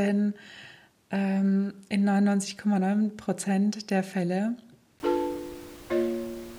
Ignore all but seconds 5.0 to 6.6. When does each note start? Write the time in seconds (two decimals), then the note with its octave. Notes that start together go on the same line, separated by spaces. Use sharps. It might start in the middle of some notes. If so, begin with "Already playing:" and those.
5.03 D4 F4 A4 B4 A5
5.90 A#3 F4 C#5 D#5